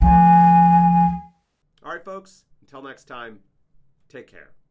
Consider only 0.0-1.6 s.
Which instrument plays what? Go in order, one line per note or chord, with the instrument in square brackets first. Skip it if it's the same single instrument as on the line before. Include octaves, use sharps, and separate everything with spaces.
[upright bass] D2 F3 [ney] G#5